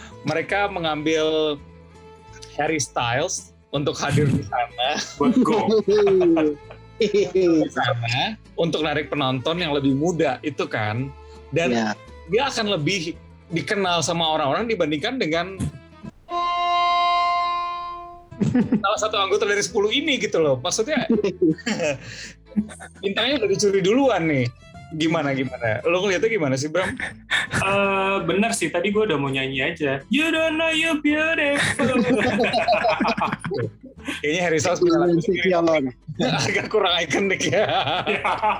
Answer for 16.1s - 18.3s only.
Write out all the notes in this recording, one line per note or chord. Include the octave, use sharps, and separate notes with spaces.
F4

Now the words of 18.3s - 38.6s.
salah satu anggota dari 10 ini gitu loh. Maksudnya bintangnya udah dicuri duluan nih. Gimana gimana? Lo ngeliatnya gimana sih Bram? Eh, bener sih, tadi gue udah mau nyanyi aja. You don't know you beautiful. Kayaknya Harry Styles punya lagu agak kurang ikonik ya.